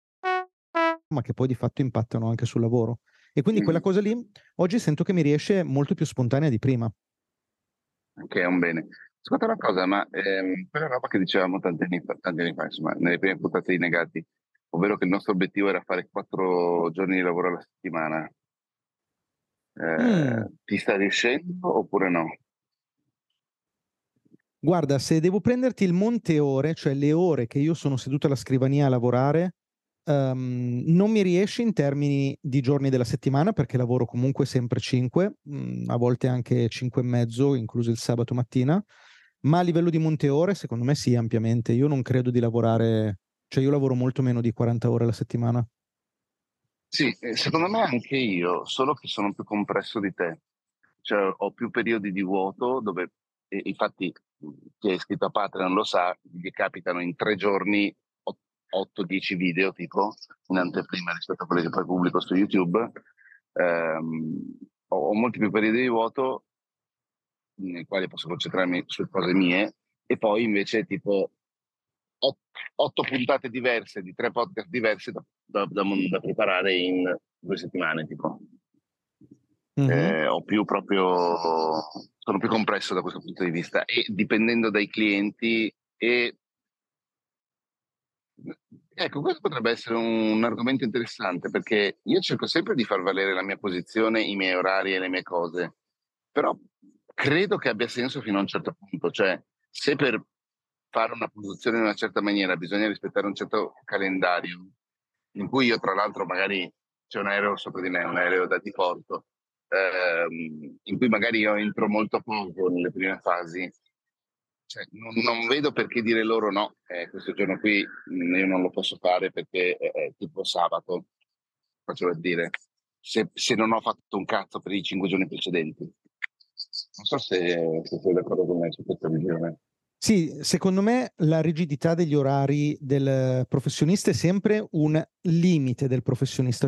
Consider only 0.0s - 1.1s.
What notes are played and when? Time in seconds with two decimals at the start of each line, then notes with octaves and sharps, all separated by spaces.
0.24 F#4
0.75 E4